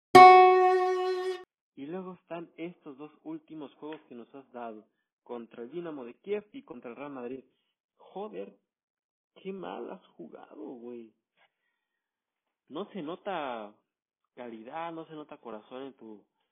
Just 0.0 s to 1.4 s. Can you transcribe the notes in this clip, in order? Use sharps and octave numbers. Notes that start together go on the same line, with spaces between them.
F#4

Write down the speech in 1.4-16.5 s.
y luego están estos dos últimos juegos que nos has dado, contra el Dinamo de Kiev y contra el Real Madrid. Joder, qué mal has jugado, güey. No se nota calidad, no se nota corazón en tu,